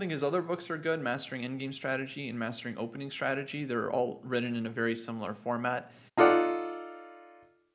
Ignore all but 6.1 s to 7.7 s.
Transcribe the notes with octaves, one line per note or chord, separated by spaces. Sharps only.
D#4 F4 A4 D5 F#5